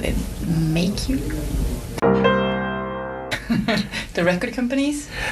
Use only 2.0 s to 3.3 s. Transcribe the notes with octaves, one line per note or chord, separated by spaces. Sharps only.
C2 C3 G3 A#3 A#4
C5